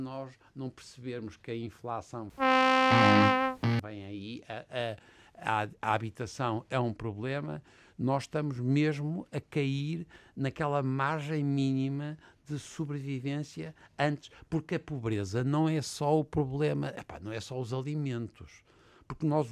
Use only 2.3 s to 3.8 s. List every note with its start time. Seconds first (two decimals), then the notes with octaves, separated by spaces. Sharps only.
2.40 C4
2.91 A#2
3.02 G#2
3.64 A#2